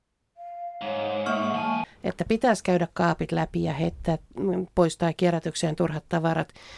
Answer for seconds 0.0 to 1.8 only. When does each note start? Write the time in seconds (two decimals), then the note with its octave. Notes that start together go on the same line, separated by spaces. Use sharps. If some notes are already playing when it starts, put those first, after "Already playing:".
0.37 F5
0.81 G#2 C#5
1.26 A#3 E5 C#6 F6
1.54 F3 G#5 A5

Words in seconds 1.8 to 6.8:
että pitäisi käydä kaapit läpi ja heittää pois tai kierrätykseen turhat tavarat.